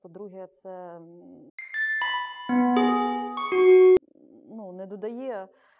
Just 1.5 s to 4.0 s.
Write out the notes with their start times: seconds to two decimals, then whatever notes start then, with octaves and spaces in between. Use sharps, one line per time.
1.59 C7
1.74 A6
2.02 B5
2.49 B3
2.77 G#4
3.37 C#6
3.52 F#4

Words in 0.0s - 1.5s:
По-друге, це